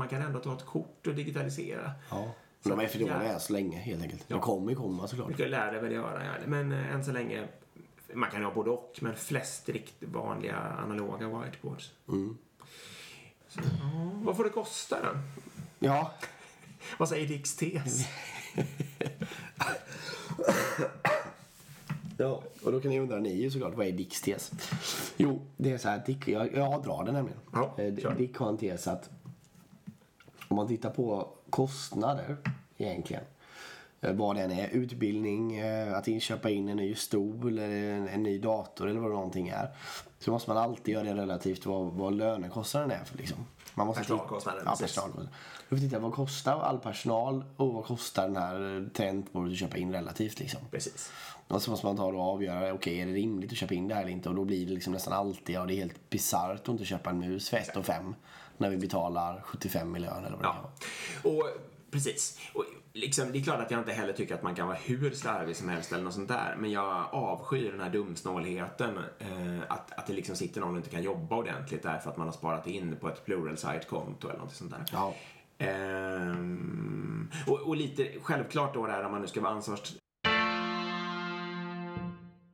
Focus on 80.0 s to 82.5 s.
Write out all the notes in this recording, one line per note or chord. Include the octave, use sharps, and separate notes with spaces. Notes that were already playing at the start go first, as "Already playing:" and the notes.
F3 A3 D5